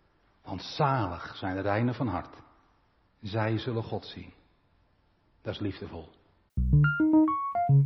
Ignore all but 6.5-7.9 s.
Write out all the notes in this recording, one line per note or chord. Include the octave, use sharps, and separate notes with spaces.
B1
D3
F6
D#4
D#4
C#6
F5
C#3